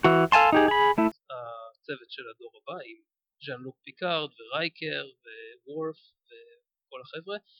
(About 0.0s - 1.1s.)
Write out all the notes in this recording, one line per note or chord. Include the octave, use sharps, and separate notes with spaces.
E3 F#4
A4 F5 G#5 A5 C6
D#4 G4 G#4
G#4 B5
A3 E4